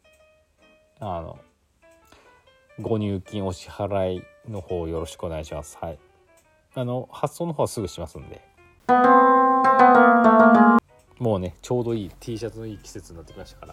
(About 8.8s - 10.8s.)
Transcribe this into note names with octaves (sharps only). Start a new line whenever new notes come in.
B3
C4
C4
B3
A#3
A3
A#3
G#3